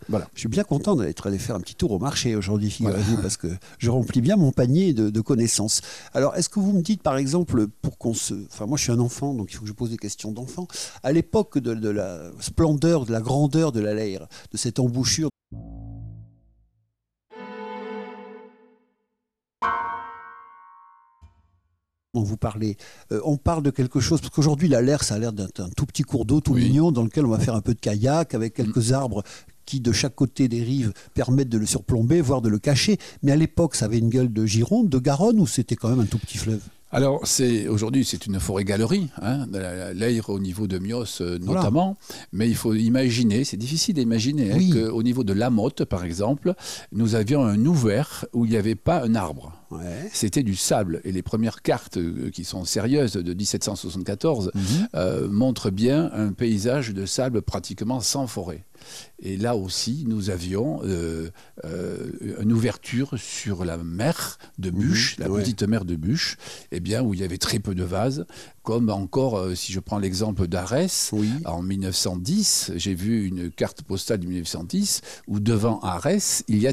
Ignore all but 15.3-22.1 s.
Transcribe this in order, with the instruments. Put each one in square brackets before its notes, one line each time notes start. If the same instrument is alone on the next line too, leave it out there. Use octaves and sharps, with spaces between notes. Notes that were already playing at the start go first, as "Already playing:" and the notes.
[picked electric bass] A1
[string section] G#3 B3 A4
[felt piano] A#5 C6 C#6 E6 F#6 G6